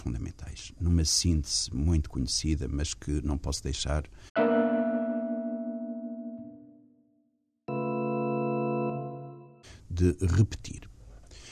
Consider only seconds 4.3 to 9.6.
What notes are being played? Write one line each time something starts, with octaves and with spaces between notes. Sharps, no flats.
A#3 B3 D4 E5 F#6
C#3 A3 F4 B4 E6